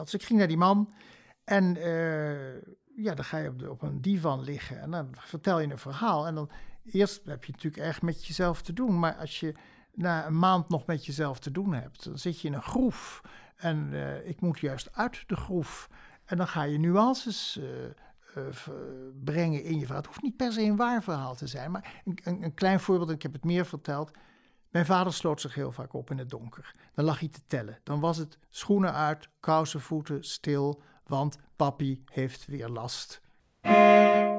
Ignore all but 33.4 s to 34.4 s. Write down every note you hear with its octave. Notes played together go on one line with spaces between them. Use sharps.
G#3 F4